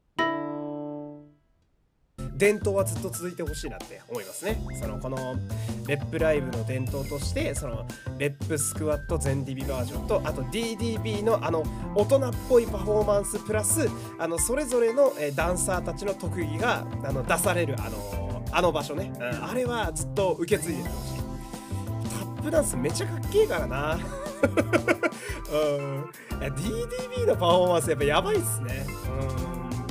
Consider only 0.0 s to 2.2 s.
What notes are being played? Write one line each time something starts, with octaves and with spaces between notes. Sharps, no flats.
D3 E4 B5 E6 A#6